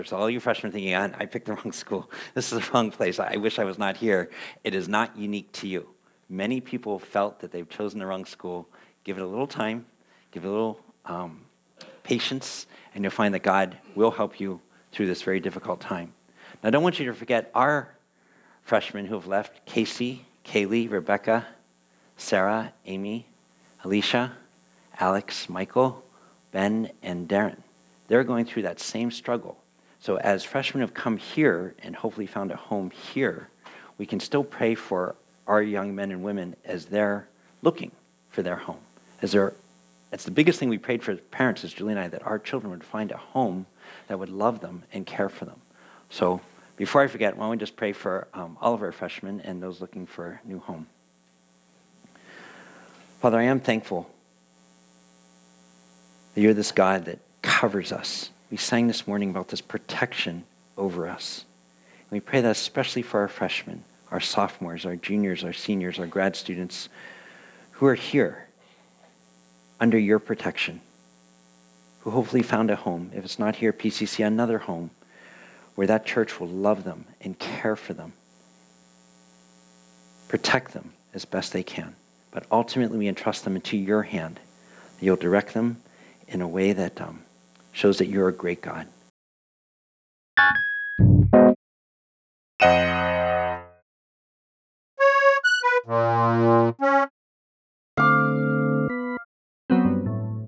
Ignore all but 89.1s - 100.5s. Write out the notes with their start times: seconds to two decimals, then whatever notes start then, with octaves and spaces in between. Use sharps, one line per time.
90.37 G#5 C#6 F6 F#6 G#6 A6
90.55 G#6
90.99 A#1 G2 C3
91.33 G#3 B3 F#4 C5 D#5
92.60 F2 C5 D#5 F#5 D#7 E7
94.99 C#5
95.44 F#6
95.63 B4
95.86 A#2
96.81 C#4
97.97 D3 A3 C4 F5 D6
98.89 B3 B5
99.70 F#3 B3 C4
99.85 G2
100.06 A2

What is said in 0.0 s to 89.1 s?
So all you freshmen thinking, I picked the wrong school. This is the wrong place. I wish I was not here. It is not unique to you. Many people felt that they've chosen the wrong school. Give it a little time. Give it a little um, patience, and you'll find that God will help you through this very difficult time. Now, I don't want you to forget our freshmen who have left Casey, Kaylee, Rebecca, Sarah, Amy, Alicia, Alex, Michael, Ben, and Darren. They're going through that same struggle. So, as freshmen have come here and hopefully found a home here, we can still pray for our young men and women as they're looking for their home, as they're that's the biggest thing we prayed for parents, is Julie and I, that our children would find a home that would love them and care for them. So before I forget, why don't we just pray for um, all of our freshmen and those looking for a new home? Father, I am thankful that you're this God that covers us. We sang this morning about this protection over us. And we pray that especially for our freshmen, our sophomores, our juniors, our seniors, our grad students who are here under your protection, who hopefully found a home, if it's not here, PCC, another home, where that church will love them and care for them, protect them as best they can. But ultimately, we entrust them into your hand. You'll direct them in a way that um, shows that you're a great God